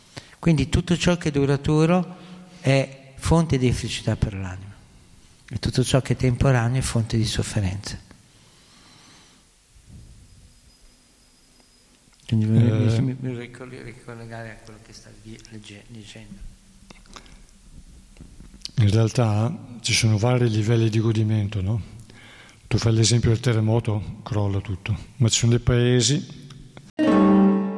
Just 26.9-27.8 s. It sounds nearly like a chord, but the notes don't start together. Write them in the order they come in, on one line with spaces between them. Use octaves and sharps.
D#4 C#4 A3 G3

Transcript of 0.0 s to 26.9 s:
Quindi tutto ciò che è duraturo è fonte di felicità per l'anima e tutto ciò che è temporaneo è fonte di sofferenza. Quindi eh, mi, mi ricollegare a quello che stavi dicendo. In realtà ci sono vari livelli di godimento, no? Tu fai l'esempio del terremoto, crolla tutto, ma ci sono dei paesi